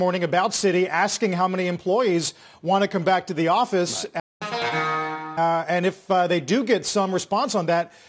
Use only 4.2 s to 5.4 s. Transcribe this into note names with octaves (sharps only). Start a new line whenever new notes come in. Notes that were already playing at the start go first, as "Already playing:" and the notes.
G#3
A#3
A#2
D#3